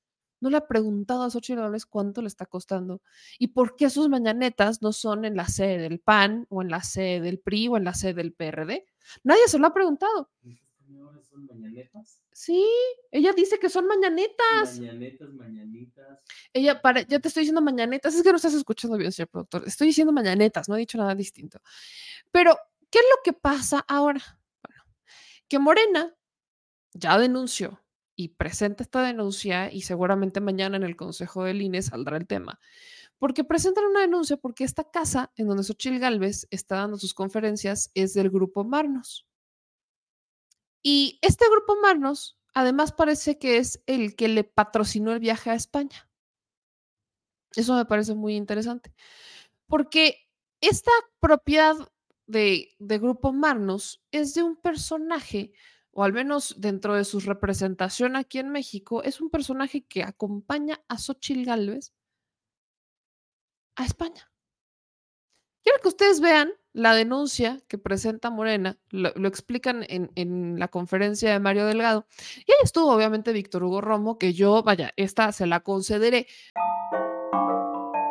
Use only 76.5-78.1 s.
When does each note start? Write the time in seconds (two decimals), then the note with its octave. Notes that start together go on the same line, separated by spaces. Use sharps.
76.56 F5 A5 A#5 D#6
76.92 E4 G#4 C5 E5 G5 C#6
77.33 D4 F5 G5 B5 C#6 D6
77.48 A#4 C#5 F5
77.74 B5
77.94 D5 E5 A5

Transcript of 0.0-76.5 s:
no le ha preguntado a Xochitl Gálvez cuánto le está costando y por qué sus mañanetas no son en la sede del PAN o en la sede del PRI o en la sede del PRD. Nadie se lo ha preguntado. ¿Estas señoras son mañanetas? Sí, ella dice que son mañanetas. Mañanetas, mañanitas. Ella, para, yo te estoy diciendo mañanetas, es que no estás escuchando bien, señor productor. Estoy diciendo mañanetas, no he dicho nada distinto. Pero, ¿qué es lo que pasa ahora? Bueno, que Morena ya denunció y presenta esta denuncia y seguramente mañana en el Consejo del INE saldrá el tema. Porque presentan una denuncia porque esta casa en donde Xochitl Galvez está dando sus conferencias es del grupo Marnos. Y este grupo Marnos, además, parece que es el que le patrocinó el viaje a España. Eso me parece muy interesante. Porque esta propiedad de, Grupo Marnos es de un personaje, o al menos dentro de su representación aquí en México, es un personaje que acompaña a Xochitl Gálvez a España. Quiero que ustedes vean la denuncia que presenta Morena, lo, explican en, en, la conferencia de Mario Delgado. Y ahí estuvo obviamente Víctor Hugo Romo, que yo, vaya, esta se la concederé